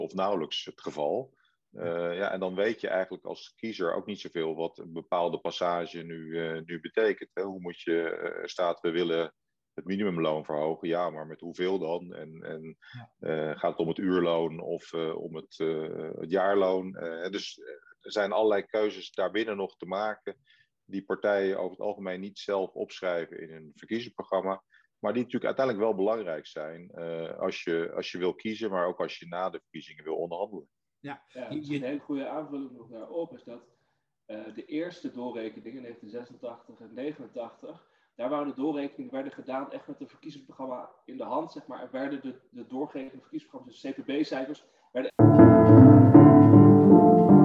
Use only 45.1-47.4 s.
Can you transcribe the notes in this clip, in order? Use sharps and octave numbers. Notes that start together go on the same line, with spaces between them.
A2 D3
F2 A2
A2
G2 C3
A2 D3
D3 G3
G3
F3 A3
D3 G3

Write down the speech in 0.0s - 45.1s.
of nauwelijks het geval. Uh, ja, en dan weet je eigenlijk als kiezer ook niet zoveel wat een bepaalde passage nu, nu betekent. Hè? Hoe moet je staat, we willen het minimumloon verhogen. Ja, maar met hoeveel dan? En, en gaat het om het uurloon of om het, het jaarloon? dus er zijn allerlei keuzes daarbinnen nog te maken. Die partijen over het algemeen niet zelf opschrijven in een verkiezingsprogramma. Maar die natuurlijk uiteindelijk wel belangrijk zijn als, je, als je wil kiezen, maar ook als je na de verkiezingen wil onderhandelen. Ja, ja een hele goede aanvulling nog daarop is dat de eerste doorrekening in 1986 en 1989 daar waren de doorrekeningen werden gedaan echt met een verkiezingsprogramma in de hand, zeg maar. Er werden de, de doorgegeven verkiezingsprogramma's, dus CPB-cijfers, werden